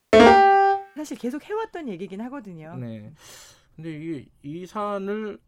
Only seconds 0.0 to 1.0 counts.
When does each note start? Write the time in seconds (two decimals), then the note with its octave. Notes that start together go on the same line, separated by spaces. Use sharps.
0.13 A3
0.20 A#3
0.26 G4